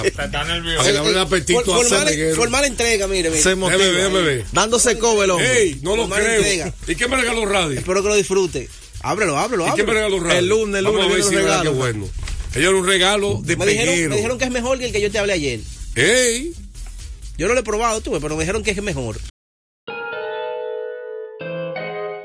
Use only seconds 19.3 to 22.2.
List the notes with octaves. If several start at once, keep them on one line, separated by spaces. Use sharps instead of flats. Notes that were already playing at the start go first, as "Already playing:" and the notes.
A#4 G#5
A4 B4 D#5
E3 C5
G#4 C5 D#5 F#5